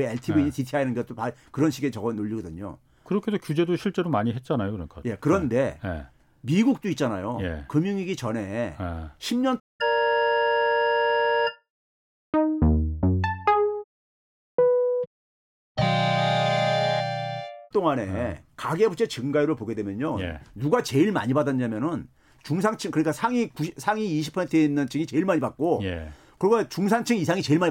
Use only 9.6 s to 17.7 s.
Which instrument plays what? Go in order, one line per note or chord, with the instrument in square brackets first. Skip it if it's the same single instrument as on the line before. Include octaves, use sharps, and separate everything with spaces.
[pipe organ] A#4 D5 A#5 G#6
[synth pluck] D#4
D#2
F#2
A5
G#4
[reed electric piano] B4
[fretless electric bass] B2 D#3 F#3 [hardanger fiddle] D5 F5 [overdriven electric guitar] D#5 G#5 [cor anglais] G5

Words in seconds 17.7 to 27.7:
동안에 예. 가계부채 증가율을 보게 되면요. 예. 누가 제일 많이 받았냐면은 중상층 그러니까 상위 90, 상위 20%에 있는 층이 제일 많이 받고 예. 그리고 중산층 이상이 제일 많이